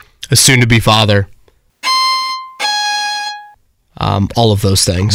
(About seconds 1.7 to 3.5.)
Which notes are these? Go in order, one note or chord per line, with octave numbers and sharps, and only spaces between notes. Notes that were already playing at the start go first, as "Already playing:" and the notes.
C6
G#5